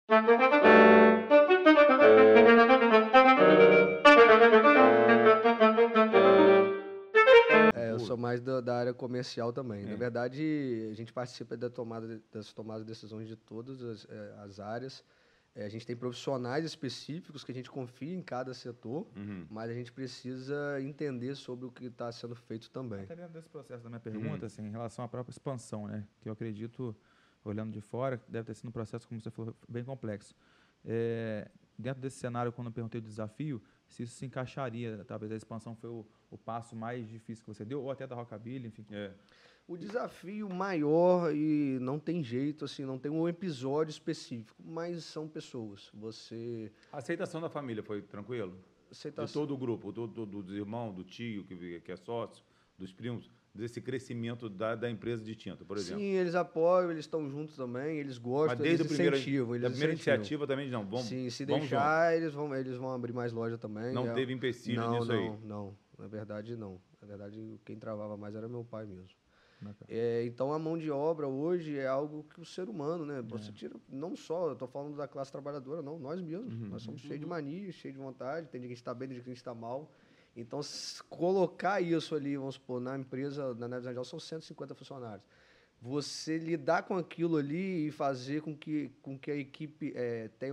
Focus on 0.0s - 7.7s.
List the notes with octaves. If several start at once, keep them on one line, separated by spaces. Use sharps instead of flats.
A3
A#3
C4
D4
G2 F#3 A3 D#4
D4
F#4
D#4
D4
C4
A2 A3 D4
C4
A#3
A#3
A#3
C4
A#3
A3
C4
C4
G2 D#3 F#3 D4
D#4
A#4
A#4
D4
A#3
A3
A#3
A3
D4
A#2 A3 C4
A#3
A3
A#3
A3
A#3
A3
A2 G3 A#3
C4
D#4
G4
A4
C5
A#4
D#3 A3 C5